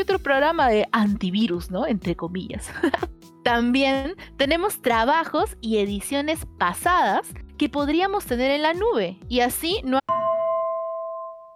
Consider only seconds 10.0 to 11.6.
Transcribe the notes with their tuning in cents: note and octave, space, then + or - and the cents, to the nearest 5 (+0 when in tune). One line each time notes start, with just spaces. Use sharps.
E5 +0 C6 +0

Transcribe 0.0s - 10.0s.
otro programa de antivirus, ¿no? Entre comillas. También tenemos trabajos y ediciones pasadas que podríamos tener en la nube y así no